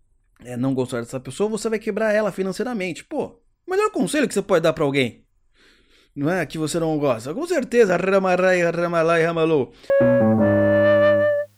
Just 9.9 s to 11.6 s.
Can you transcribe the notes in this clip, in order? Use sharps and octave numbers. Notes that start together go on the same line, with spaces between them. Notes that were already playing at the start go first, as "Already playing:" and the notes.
Already playing: C#5
B2
A2
G#2 D5